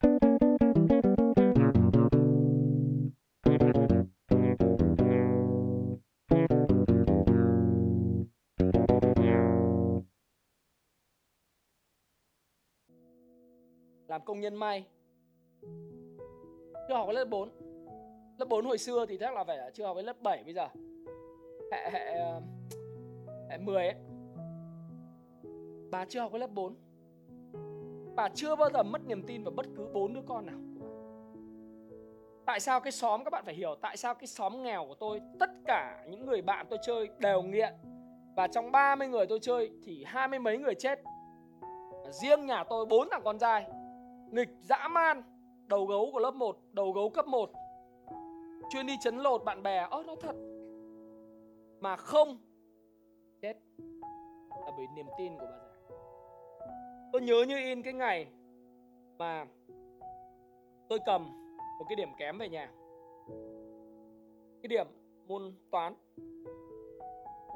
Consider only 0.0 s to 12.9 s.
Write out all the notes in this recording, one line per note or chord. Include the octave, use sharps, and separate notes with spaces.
B3 D4
A#3 C#4
B3 D4
A#3 C#4
E3 G3
A#3 C#4
G3 B3
A#3 C#4
G3 B3
A#2 C#3
F#2 A#2
A#2 C#3
B2 D3
B2 D3
B2 D3
A#2 C#3
F#2 A#2
G2 B2
F#2 A#2
E2 G2
G2 B2
C#3 E3
B2 D3
G2 B2
F#2 A#2
E2 G2
F#2 A#2
F#2
F#2 A#2
G2 B2
G2 B2
F#2 A#2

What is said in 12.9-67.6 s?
Làm công nhân may. Chưa học lớp 4 Lớp 4 hồi xưa thì chắc là phải chưa học với lớp 7 bây giờ. Hệ, hệ, ờ, hệ 10 ấy. Bà chưa học với lớp 4 Bà chưa bao giờ mất niềm tin vào bất cứ bốn đứa con nào. Tại sao cái xóm các bạn phải hiểu Tại sao cái xóm nghèo của tôi Tất cả những người bạn tôi chơi đều nghiện. Và trong 30 người tôi chơi Thì hai mươi mấy người chết. Riêng nhà tôi bốn thằng con trai. Nghịch, dã man, Đầu gấu của lớp 1 Đầu gấu cấp 1 Chuyên đi chấn lột bạn bè. Ơ nó thật. Mà không, Chết. Là bởi niềm tin của bà già. Tôi nhớ như in cái ngày Mà Tôi cầm một cái điểm kém về nhà. Cái điểm môn toán